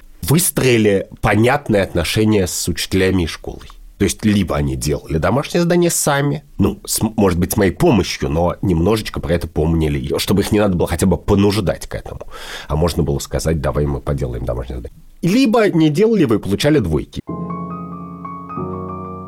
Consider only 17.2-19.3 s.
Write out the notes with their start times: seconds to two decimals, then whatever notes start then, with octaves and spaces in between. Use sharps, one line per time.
17.27 F2 C#3 E3 A3 C6
17.50 C#6
17.70 D#6
17.92 D6
18.25 C#6
18.49 D#6
18.56 F#2 D#3 F#3 A#3 D6
18.73 C#6
18.89 D6
19.05 D6